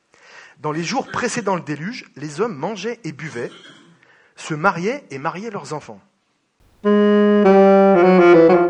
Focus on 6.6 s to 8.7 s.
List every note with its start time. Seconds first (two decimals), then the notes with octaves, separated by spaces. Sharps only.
6.85 G#3
7.44 G3
7.95 F3
8.03 F#3
8.19 F3
8.34 E3
8.49 F#3
8.54 F3